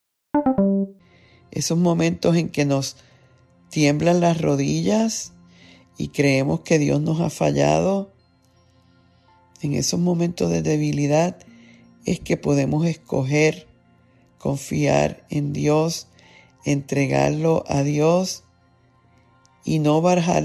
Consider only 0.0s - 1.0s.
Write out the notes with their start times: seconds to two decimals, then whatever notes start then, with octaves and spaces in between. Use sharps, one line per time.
0.34 D4
0.46 C4
0.58 G3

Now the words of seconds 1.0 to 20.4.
Esos momentos en que nos tiemblan las rodillas y creemos que Dios nos ha fallado, en esos momentos de debilidad es que podemos escoger confiar en Dios, entregarlo a Dios y no bajar